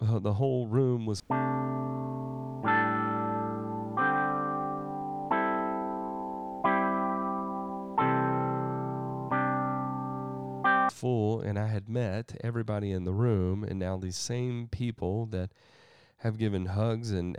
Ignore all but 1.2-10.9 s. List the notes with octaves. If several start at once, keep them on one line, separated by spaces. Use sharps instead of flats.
C3 A3 D4
A2 G3 D4 A4
D3 G3 C4 G4
G3 C4 E4 A4
G3 C4 E4 G4
C3 E3 G3 C4 A4
C3 G3 D4 G4
G3 C4 G4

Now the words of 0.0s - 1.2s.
uh, the whole room was